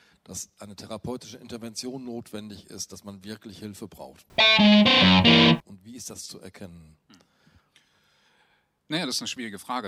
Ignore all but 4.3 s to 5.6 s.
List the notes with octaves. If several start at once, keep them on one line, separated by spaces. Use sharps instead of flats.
E5 A5
G#3
B3 C5
F#2
E3 A#3